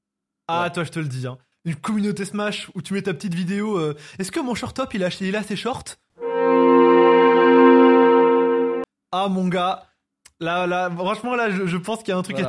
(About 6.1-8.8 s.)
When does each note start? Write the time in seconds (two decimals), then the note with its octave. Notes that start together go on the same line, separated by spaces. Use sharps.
6.20 F3 C4 A#4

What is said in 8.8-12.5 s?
Ah mon gars. Là, là, franchement, là, je, je pense qu'il y a un truc Voilà.